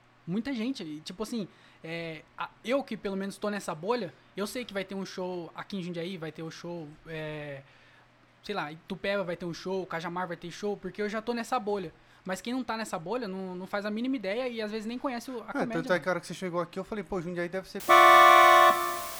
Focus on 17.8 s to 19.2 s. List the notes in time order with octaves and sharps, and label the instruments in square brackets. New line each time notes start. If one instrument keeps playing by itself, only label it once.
[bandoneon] F4 D5 E5 F#5 C#6 D6